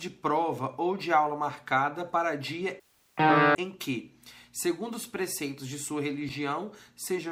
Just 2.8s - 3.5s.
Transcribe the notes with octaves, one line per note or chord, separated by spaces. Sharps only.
D#3
D3